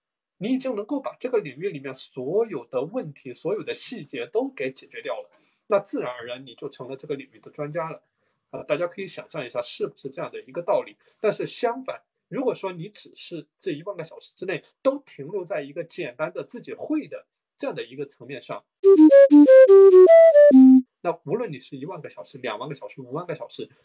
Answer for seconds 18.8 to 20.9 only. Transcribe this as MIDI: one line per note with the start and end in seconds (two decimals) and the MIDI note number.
18.84 18.96 67
18.97 19.07 63
19.10 19.24 73
19.31 19.45 62
19.47 19.64 72
19.68 19.89 67
19.91 20.05 66
20.08 20.32 76
20.33 20.50 74
20.52 20.77 60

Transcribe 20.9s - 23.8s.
那无论你是一万个小时、两万个小时、五万个小时，